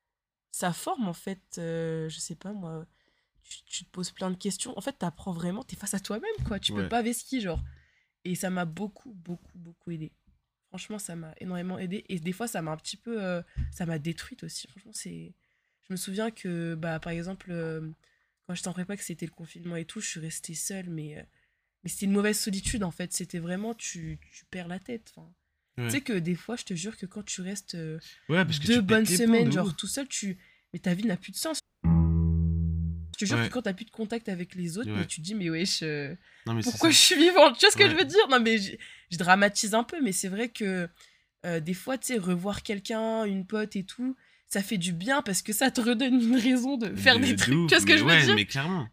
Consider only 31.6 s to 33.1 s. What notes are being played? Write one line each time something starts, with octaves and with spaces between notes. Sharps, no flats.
E2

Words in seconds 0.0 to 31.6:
Ça forme, en fait, euh, je sais pas moi. Tu, tu te poses plein de questions. En fait, t'apprends vraiment, t'es face à toi-même, quoi. Tu peux pas vesquiller, genre. Et ça m'a beaucoup, beaucoup, beaucoup aidé. Franchement, ça m'a énormément aidé. Et des fois, ça m'a un petit peu. euh, ça m'a détruite aussi. Franchement, c'est. Je me souviens que, bah, par exemple, euh, quand j'étais en prépa, que c'était le confinement et tout, je suis restée seule, mais. euh, mais c'était une mauvaise solitude, en fait. C'était vraiment. Tu, tu perds la tête. Enfin, Ouais. Tu sais que des fois, je te jure que quand tu restes euh, Ouais, parce que deux tu bonnes semaines, de genre ouf. tout seul, tu. Mais ta vie n'a plus de sens.